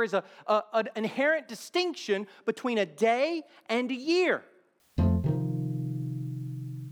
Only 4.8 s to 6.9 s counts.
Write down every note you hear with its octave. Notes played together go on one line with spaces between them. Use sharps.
F2 F3 A3
C3 D#3 F3